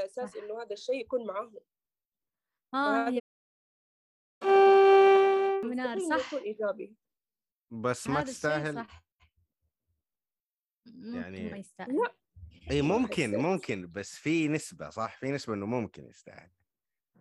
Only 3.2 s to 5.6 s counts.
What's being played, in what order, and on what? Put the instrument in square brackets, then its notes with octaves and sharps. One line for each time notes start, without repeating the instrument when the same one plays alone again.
[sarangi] G4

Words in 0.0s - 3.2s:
أساس صح. إنه هذا الشيء يكون معاهم. آه يا